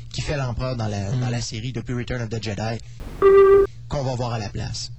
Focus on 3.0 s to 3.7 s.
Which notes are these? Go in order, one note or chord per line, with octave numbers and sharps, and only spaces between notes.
G4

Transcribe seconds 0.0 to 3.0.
qui fait l'empereur dans la, dans la série depuis Return of the Jedi